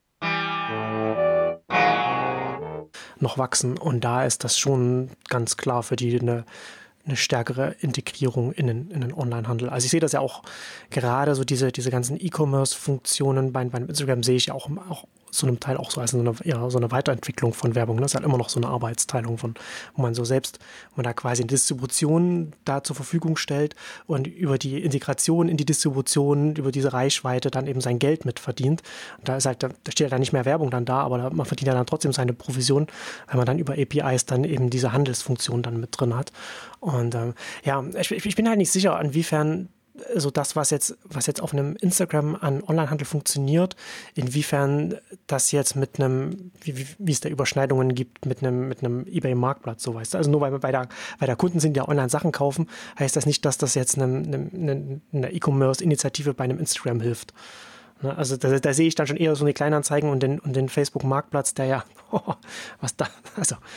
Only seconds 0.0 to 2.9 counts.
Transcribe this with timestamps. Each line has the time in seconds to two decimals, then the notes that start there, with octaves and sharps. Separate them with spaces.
0.22 E3 G3
0.69 A2
1.15 E2 F#4 D5
1.70 D#2 A#2 E3 F#3 G#3
2.05 C2 G#2 C3
2.59 D#2 A4